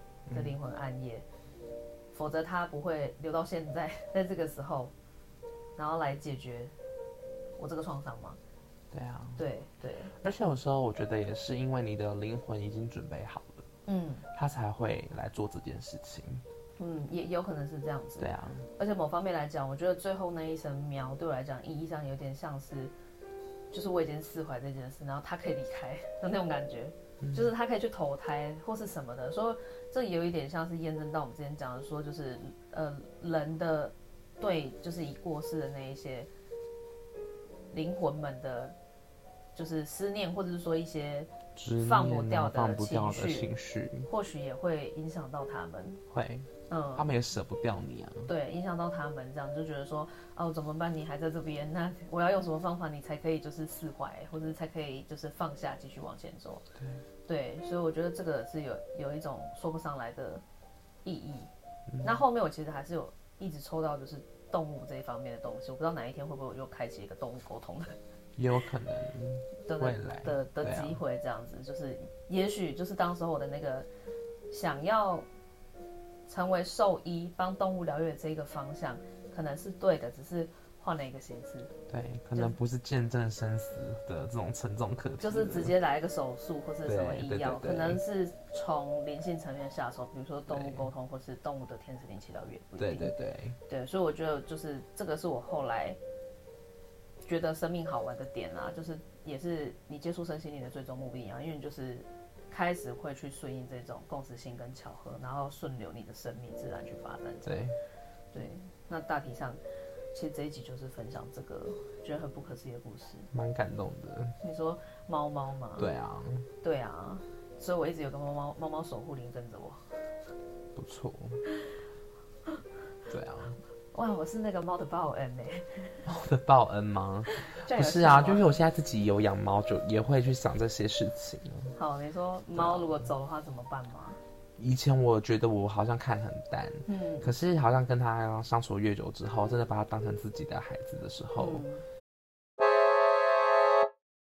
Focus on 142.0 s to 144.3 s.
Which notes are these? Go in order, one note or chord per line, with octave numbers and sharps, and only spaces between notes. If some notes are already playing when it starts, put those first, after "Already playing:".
G#4 C5 C#5 E5 G#5 A5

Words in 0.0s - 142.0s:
的灵魂暗夜，嗯、否则他不会留到现在，在这个时候，然后来解决我这个创伤吗？对啊，对对。而且有时候我觉得也是因为你的灵魂已经准备好了，嗯，他才会来做这件事情。嗯，也有可能是这样子。对啊。而且某方面来讲，我觉得最后那一声喵对我来讲意义上有点像是。就是我已经释怀这件事，然后他可以离开的那种感觉，嗯、就是他可以去投胎或是什么的。说这有一点像是验证到我们之前讲的，说就是呃人的对，就是已过世的那一些灵魂们的，就是思念或者是说一些放不掉的情绪，情绪或许也会影响到他们。会，嗯，他们也舍不掉你啊。对，影响到他们这样就觉得说，哦，怎么办？你还在这边，那我要用什么方法你才可以就是释怀，或者才可以就是放下，继续往前走？对，对，所以我觉得这个是有有一种说不上来的意义。嗯、那后面我其实还是有一直抽到就是动物这一方面的东西，我不知道哪一天会不会我又开启一个动物沟通的。也有可能的未来的的机会，这样子、啊、就是，也许就是当时候我的那个想要成为兽医，帮动物疗愈的这一个方向，可能是对的，只是换了一个形式。对，可能不是见证生死的这种沉重课题，就是直接来一个手术或是什么医药，可能是从灵性层面下手，比如说动物沟通，或是动物的天使灵气疗愈。对对对对，所以我觉得就是这个是我后来。觉得生命好玩的点啊，就是也是你接触身心灵的最终目的啊，因为就是开始会去顺应这种共识性跟巧合，然后顺流你的生命自然去发展。对，对。那大体上，其实这一集就是分享这个觉得很不可思议的故事，蛮感动的。你说猫猫吗？对啊，对啊，所以我一直有个猫猫猫猫守护灵跟着我，不错。对啊。哇，我是那个猫的报恩呢？猫的报恩吗？不是啊，就是我现在自己有养猫，就也会去想这些事情。好，你说猫如果走的话怎么办吗？以前我觉得我好像看很淡，嗯，可是好像跟它相处越久之后，真的把它当成自己的孩子的时候，嗯、